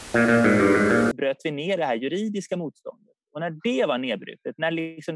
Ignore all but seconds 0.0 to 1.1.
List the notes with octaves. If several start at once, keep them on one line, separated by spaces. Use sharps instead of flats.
A#2
A#2
G#2
G2
G#2
A#2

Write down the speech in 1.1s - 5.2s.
bröt vi ner det här juridiska motståndet. Och när det var nedbrutet, när liksom